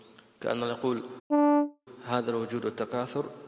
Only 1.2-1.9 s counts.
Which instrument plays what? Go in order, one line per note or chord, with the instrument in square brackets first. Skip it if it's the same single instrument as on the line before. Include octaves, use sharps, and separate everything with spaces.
[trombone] D4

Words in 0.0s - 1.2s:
كأن يقول